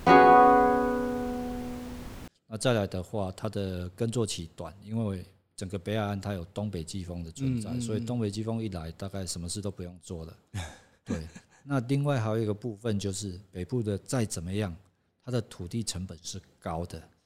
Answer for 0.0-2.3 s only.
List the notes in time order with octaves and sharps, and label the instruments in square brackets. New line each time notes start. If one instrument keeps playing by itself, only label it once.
[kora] B3 C#4 F#4 G#4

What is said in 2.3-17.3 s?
那再来的话，它的耕作期短，因为整个北海岸它有东北季风的存在，所以东北季风一来，大概什么事都不用做了。对，那另外还有一个部分就是北部的再怎么样，它的土地成本是高的。